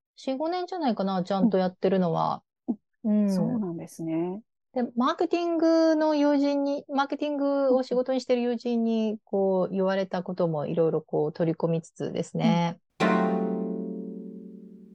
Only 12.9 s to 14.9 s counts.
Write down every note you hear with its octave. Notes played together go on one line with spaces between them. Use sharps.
F#3 G3 A3 C4 D#4 F4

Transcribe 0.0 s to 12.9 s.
4、5年じゃないかな、ちゃんとやってるのは。うん。そうなんですね。で、マーケティングの友人に、マーケティングを仕事にしてる友人に、こう、言われたこともいろいろこう取り込みつつですね。